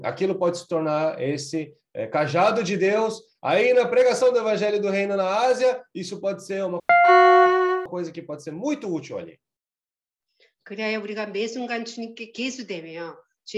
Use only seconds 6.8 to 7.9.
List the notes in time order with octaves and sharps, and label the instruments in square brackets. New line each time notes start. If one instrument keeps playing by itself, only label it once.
[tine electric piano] F5
[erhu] F#4